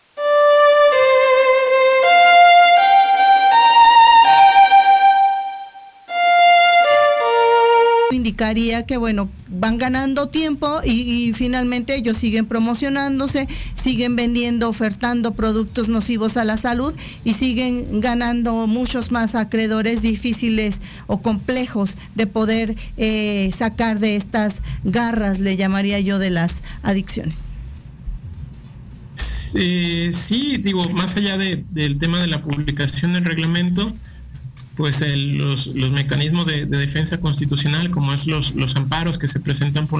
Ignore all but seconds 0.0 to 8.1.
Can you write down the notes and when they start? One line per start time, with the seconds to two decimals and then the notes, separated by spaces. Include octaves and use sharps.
0.21 D5
0.95 C5
1.69 C5
2.05 F5
2.79 G5
3.17 G5
3.54 A#5
4.27 G5
6.13 F5
6.86 D5
7.23 A#4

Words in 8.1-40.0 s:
indicaría que bueno van ganando tiempo y, finalmente ellos siguen promocionándose siguen vendiendo ofertando productos nocivos a la salud y siguen ganando muchos más acreedores difíciles o complejos de poder eh, sacar de estas garras le llamaría yo de las adicciones. Sí, digo, más allá del tema de la publicación del reglamento, pues los, mecanismos de, defensa constitucional, como es los, los amparos que se presentan por